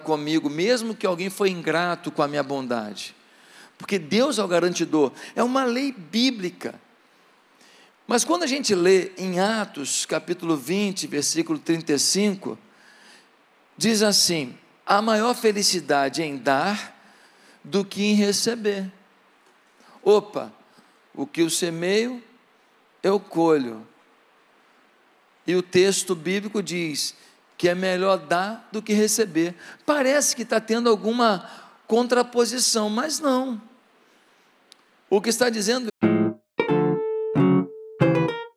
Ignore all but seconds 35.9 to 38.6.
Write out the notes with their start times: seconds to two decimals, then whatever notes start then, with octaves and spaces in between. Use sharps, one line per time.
36.03 A2 F3 G#3
36.60 A#4
36.68 D2 D3 F3 A4
37.35 D2 C#3 F#3
38.01 D#2 C#3 E3 C5
38.15 B4
38.28 A#4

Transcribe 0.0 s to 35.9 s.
comigo, mesmo que alguém foi ingrato com a minha bondade. Porque Deus é o garantidor, é uma lei bíblica. Mas quando a gente lê em Atos, capítulo 20, versículo 35, diz assim: há maior felicidade em dar do que em receber. Opa, o que eu semeio, eu colho. E o texto bíblico diz que é melhor dar do que receber. Parece que está tendo alguma contraposição, mas não. O que está dizendo